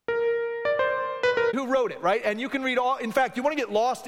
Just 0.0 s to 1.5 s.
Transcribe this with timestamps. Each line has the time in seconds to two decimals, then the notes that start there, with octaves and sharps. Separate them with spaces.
0.08 A#4
0.65 D5
0.79 C5
1.23 B4
1.37 A#4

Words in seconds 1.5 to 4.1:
who wrote it, right? And you can read all, in fact, you want to get lost